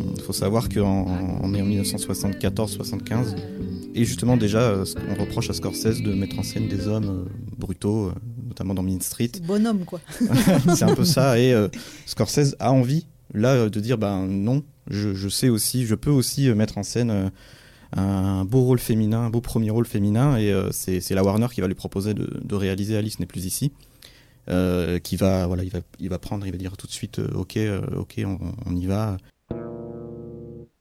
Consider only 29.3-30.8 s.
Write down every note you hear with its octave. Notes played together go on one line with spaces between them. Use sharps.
D2 A#2 E3